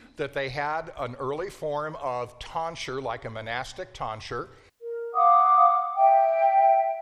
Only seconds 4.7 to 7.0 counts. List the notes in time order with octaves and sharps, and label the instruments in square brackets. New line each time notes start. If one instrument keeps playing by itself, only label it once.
[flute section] A#4
F5 F#5 D6 D#6
E5 G5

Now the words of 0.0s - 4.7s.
that they had an early form of tonsure, like a monastic tonsure,